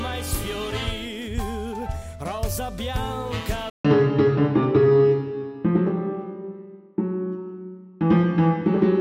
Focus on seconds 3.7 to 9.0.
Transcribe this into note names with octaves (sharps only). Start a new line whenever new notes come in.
D3
C#3
C#3
D3
C3
C#3
F3
F#3
G3
F#3
E3
F3
E3
F#3
G3
F#3